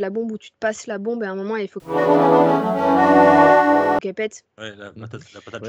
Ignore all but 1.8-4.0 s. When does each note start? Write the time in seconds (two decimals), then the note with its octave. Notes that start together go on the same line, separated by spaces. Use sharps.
1.83 E2 C#3 E3
1.94 D4 F#4
2.05 B3 D4
2.17 A3 C#4
2.27 B3 D4
2.43 A3 C#4
2.58 F#3 A3
2.73 F#2 E3 A3 C#4
2.95 D4 F#4
3.63 G#2 E3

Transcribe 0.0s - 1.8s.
de la bombe où tu te passes la bombe et à un moment il faut